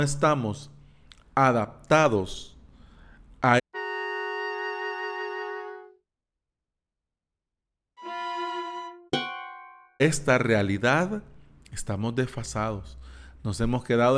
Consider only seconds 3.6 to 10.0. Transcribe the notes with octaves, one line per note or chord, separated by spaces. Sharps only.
F#4 G#4 A#5
F4 B5
F#5 G5 C6 C#6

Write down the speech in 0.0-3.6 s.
estamos adaptados a